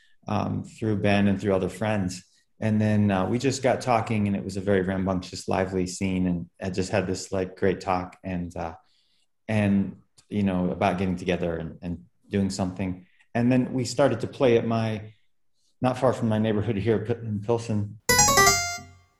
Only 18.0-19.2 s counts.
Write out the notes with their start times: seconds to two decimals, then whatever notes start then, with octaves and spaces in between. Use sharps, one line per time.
18.09 B4
18.19 G#5
18.28 C#5
18.37 G4
18.47 F5